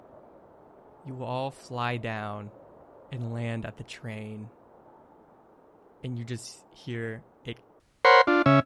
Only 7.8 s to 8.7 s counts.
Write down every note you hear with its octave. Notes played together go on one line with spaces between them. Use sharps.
A#4 C5 C#5 F#5 B5 C6
D4 F4
C#3 C#4 E5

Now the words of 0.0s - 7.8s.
You all fly down and land at the train. And you just hear it